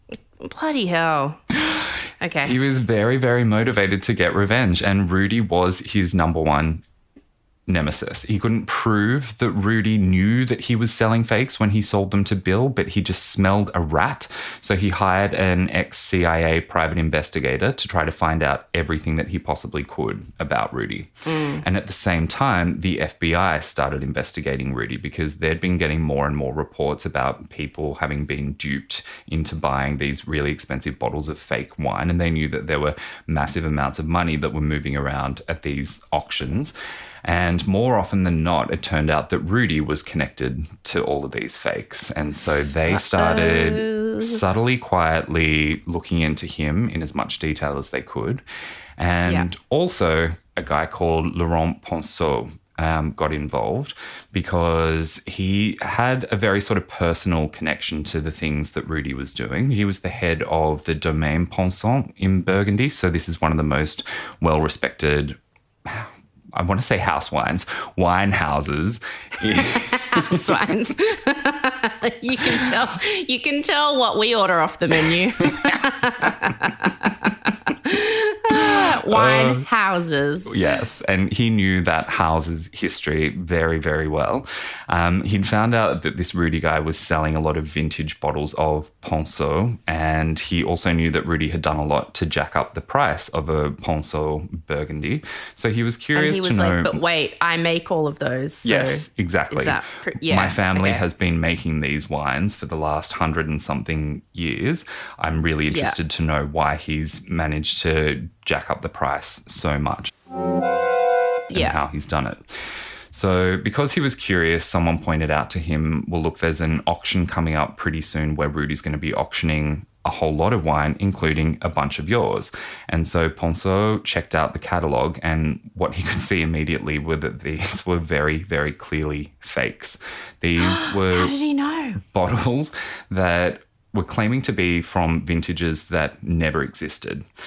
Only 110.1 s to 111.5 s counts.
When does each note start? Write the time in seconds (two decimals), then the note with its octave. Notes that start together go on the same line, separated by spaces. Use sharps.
110.27 F2 F#3 C4
110.61 B4 C5 F5 F#5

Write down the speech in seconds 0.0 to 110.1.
Bloody hell. Okay. He was very, very motivated to get revenge, and Rudy was his number one nemesis. He couldn't prove that Rudy knew that he was selling fakes when he sold them to Bill, but he just smelled a rat. So he hired an ex CIA private investigator to try to find out everything that he possibly could about Rudy. Mm. And at the same time, the FBI started investigating Rudy because they'd been getting more and more reports about people having been duped into buying these really expensive bottles of fake wine. And they knew that there were massive amounts of money that were moving around at these auctions. And more often than not, it turned out that Rudy was connected to all of these fakes. And so they started subtly, quietly looking into him in as much detail as they could. And Yeah. also, a guy called Laurent Ponsot um, got involved because he had a very sort of personal connection to the things that Rudy was doing. He was the head of the Domaine Ponsot in Burgundy. So, this is one of the most well respected. I want to say house wines, wine houses. Swines. you can tell you can tell what we order off the menu. Wine houses. Yes, and he knew that house's history very, very well. Um, he'd found out that this Rudy guy was selling a lot of vintage bottles of Ponsot, and he also knew that Rudy had done a lot to jack up the price of a Ponsot Burgundy. So he was curious he was to know. like, but wait, I make all of those. So Yes, exactly. is that yeah, My family okay. has been making these wines for the last hundred and something years. I'm really interested to know why he's managed to jack up the price so much